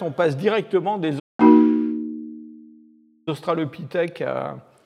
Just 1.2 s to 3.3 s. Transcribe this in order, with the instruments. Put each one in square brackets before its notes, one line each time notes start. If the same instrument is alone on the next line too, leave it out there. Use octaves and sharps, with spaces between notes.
[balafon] A#3 D#4 F#4 A#4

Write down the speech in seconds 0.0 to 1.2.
on passe directement des